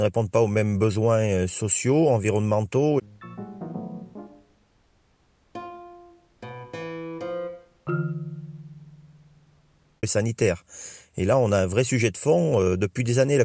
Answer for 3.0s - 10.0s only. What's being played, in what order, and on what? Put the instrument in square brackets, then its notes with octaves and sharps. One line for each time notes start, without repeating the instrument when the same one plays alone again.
[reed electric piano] G#2
A#2 F3 C#6 E6 A6
A2 G3 G#3 F#4
E3 F#3 A#3 D#4 F4 F#4
A2 D#3 F3 F#3 A3 B3
G#3 D4 F4
[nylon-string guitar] F4
B2
E3
F3
[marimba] D3 E3 F4 F6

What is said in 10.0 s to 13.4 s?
et sanitaires. Et là, on a un vrai sujet de fond. Euh, depuis des années, la